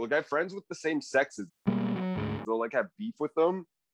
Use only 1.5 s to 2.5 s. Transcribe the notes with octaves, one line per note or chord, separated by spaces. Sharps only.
B2 G3 G#3 A#3
F#3
D2 G#2 G#3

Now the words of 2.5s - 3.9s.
They'll like have beef with them,